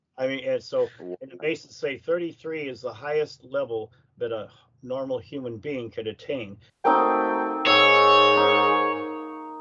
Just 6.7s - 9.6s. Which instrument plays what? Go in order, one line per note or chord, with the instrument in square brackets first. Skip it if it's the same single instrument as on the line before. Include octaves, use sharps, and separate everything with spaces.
[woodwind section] A3 F#4 G5 [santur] A#3 C4 D#4
[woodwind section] G#2 [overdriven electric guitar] C#5 [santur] C#6 E6
[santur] D#4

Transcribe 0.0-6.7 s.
I mean, and so and it makes say 33 is the highest level that a normal human being could attain.